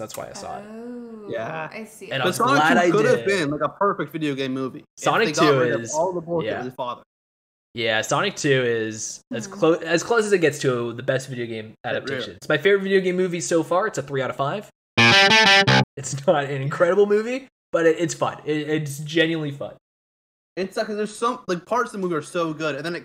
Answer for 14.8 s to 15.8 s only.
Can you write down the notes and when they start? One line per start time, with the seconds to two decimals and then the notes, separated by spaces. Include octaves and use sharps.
14.98 A#2
15.11 G3
15.30 A3
15.46 G3
15.68 C2